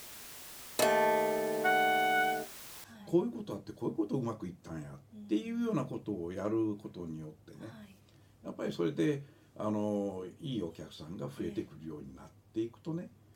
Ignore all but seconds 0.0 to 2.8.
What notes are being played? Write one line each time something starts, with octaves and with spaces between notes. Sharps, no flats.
D#2 A3
F#5